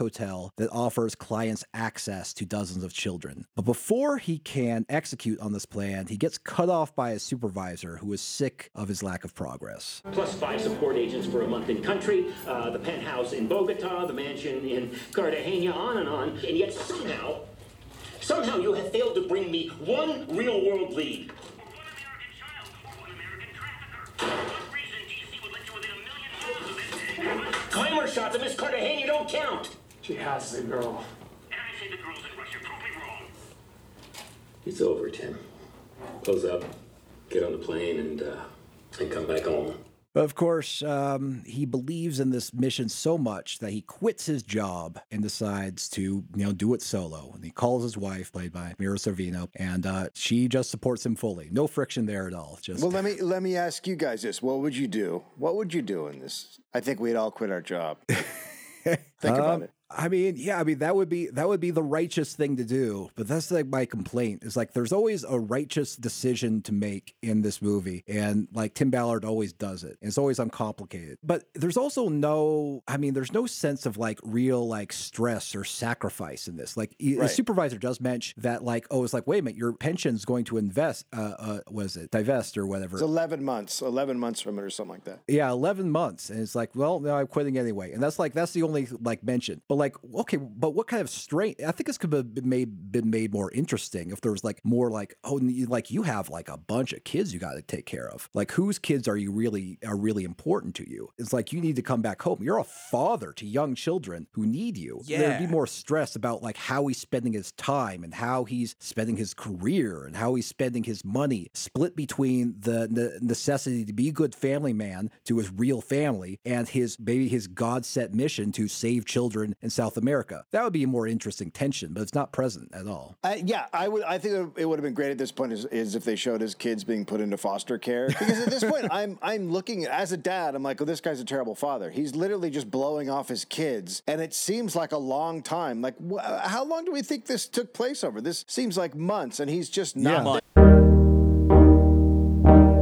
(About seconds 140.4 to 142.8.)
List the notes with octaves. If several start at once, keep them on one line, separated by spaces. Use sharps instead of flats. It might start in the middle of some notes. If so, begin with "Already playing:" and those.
D#2 D#3 G3
D#2 D#3 G3
D#2 D#3 G3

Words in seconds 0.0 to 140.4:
hotel that offers clients access to dozens of children. But before he can execute on this plan, he gets cut off by his supervisor who is sick of his lack of progress. Plus five support agents for a month in country, uh, the penthouse in Bogota, the mansion in Cartagena, on and on. And yet somehow, somehow you have failed to bring me one real world lead. Glamour shots of Miss Cartagena don't count. She has the girl. It's over, Tim. Close up, get on the plane, and uh, and come back home. But of course, um, he believes in this mission so much that he quits his job and decides to, you know, do it solo. And he calls his wife, played by Mira Sorvino, and uh, she just supports him fully. No friction there at all. Just Well, let me let me ask you guys this: What would you do? What would you do in this? I think we'd all quit our job. Think about Um, it. I mean, yeah, I mean that would be that would be the righteous thing to do. But that's like my complaint is like there's always a righteous decision to make in this movie, and like Tim Ballard always does it. It's always uncomplicated. But there's also no, I mean, there's no sense of like real like stress or sacrifice in this. Like the supervisor does mention that like oh, it's like wait a minute, your pension's going to invest. Uh, uh was it divest or whatever? It's eleven months, eleven months from it, or something like that. Yeah, 11 months. And it's like, well, no, I'm quitting anyway. And that's like, that's the only like mention. But like, okay, but what kind of strain? I think this could have been made, been made more interesting if there was like more like, oh, like you have like a bunch of kids you got to take care of. Like, whose kids are you really, are really important to you? It's like, you need to come back home. You're a father to young children who need you. Yeah. There'd be more stress about like how he's spending his time and how he's spending his career and how he's spending his money split between the ne- necessity to be a good family man to his real family and his maybe his God set mission to save children in South America. That would be a more interesting tension, but it's not present at all. Uh, yeah, I would. I think it would have been great at this point is, is if they showed his kids being put into foster care. Because at this point, I'm I'm looking as a dad. I'm like, oh, this guy's a terrible father. He's literally just blowing off his kids, and it seems like a long time. Like, wh- how long do we think this took place over? This seems like months, and he's just not Yeah.